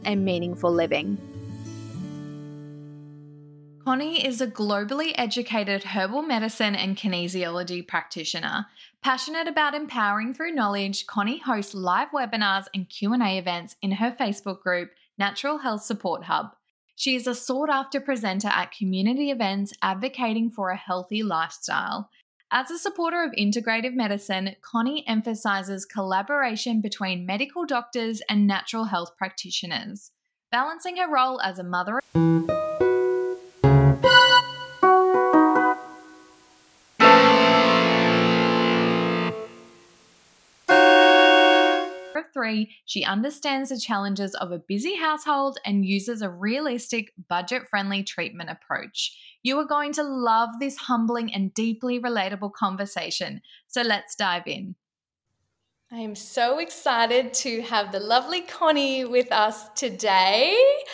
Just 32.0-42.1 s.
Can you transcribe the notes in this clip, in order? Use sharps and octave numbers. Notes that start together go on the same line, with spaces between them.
E3
D#5
F#4 B4
D2 C#3 G#4
C5 B5 F#6
F#4
B4
D#4
B4
A#2 F3 A3 C#4 A4 B4 C5
D#4 F4 F#4 C#5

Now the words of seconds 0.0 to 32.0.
and meaningful living. Connie is a globally educated herbal medicine and kinesiology practitioner. Passionate about empowering through knowledge, Connie hosts live webinars and Q&A events in her Facebook group, Natural Health Support Hub. She is a sought after presenter at community events advocating for a healthy lifestyle. As a supporter of integrative medicine, Connie emphasizes collaboration between medical doctors and natural health practitioners. Balancing her role as a mother